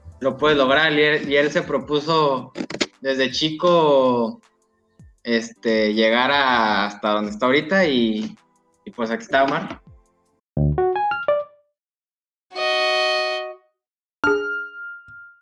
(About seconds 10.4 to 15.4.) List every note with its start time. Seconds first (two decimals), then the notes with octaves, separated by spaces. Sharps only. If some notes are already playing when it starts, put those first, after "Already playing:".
10.57 D2
10.78 F#4
10.96 G#5
11.11 F6
11.28 D5
12.53 F#4 D#5
14.24 D4 G#4 F6